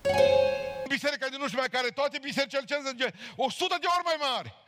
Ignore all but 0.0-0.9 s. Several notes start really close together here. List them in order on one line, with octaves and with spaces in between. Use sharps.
C#5 F#5 G#5 C5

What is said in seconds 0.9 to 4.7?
biserica din nu știu mai care, toate bisericile 50 100 de ori mai mari.